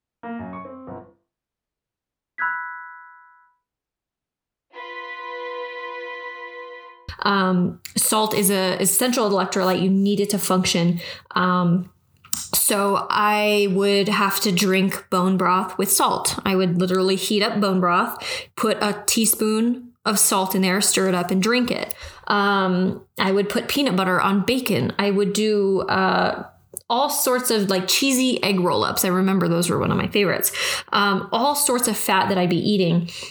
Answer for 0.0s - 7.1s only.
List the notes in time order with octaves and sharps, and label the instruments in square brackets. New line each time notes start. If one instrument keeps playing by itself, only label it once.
[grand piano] A#3
F#2
C#6
C4
G1
[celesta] B5 E6 F#6 G#6 B6
[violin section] F4 B4 C6 B6